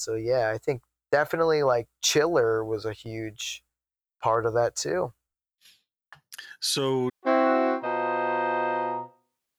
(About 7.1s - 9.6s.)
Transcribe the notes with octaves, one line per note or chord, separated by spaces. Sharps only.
C4 E4 F#4
B2 F4 C5 D#5 A#5